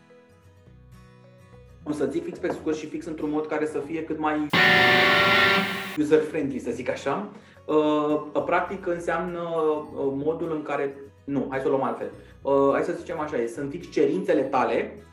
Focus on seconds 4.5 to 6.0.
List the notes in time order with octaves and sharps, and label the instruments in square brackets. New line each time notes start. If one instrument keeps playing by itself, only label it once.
[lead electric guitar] G3 F#4